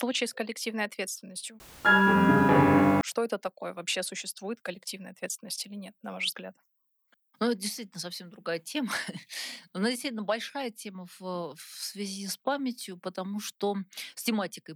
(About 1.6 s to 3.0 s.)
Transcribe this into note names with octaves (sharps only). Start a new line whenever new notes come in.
G3 F6 G#6
F2
C#3
G1
G2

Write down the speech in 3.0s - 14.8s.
что это такое? Вообще существует коллективная ответственность или нет, на ваш взгляд? Ну, это действительно совсем другая тема. Она действительно большая тема в, в связи с памятью, потому что с тематикой